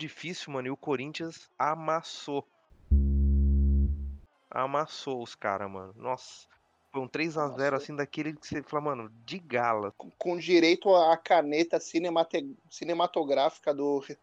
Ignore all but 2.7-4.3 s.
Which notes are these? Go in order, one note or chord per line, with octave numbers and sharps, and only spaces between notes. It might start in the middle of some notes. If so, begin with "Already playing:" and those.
C#2